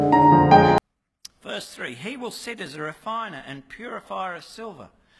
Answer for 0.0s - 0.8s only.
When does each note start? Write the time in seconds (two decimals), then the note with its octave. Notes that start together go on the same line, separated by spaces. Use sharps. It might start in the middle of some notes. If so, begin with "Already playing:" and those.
Already playing: D3 G#3
0.12 D3 A#5
0.32 F3
0.51 G#3 G5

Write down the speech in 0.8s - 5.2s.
Verse 3 He will sit as a refiner and purifier of silver.